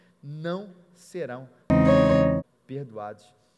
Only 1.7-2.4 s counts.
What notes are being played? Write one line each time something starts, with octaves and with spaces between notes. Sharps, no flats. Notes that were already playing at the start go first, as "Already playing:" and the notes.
Already playing: E2 C#3 G#3 C4 D#4
C#5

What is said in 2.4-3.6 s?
perdoados.